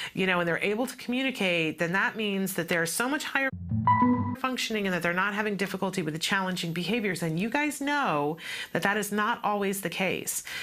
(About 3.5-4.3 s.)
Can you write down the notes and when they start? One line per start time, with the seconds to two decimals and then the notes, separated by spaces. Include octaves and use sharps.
3.53 F2
3.71 A2
3.87 B5
4.02 B3
4.18 G2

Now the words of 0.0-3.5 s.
you know, and they're able to communicate, then that means that they're so much higher